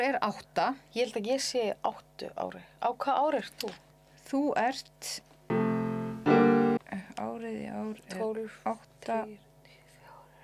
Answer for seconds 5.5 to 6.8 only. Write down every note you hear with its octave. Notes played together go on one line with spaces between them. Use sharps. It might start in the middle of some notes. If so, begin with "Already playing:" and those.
Already playing: C3 F3 A3
D3 G3 A#3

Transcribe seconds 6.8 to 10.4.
árið ár er Tólf, átta þrír,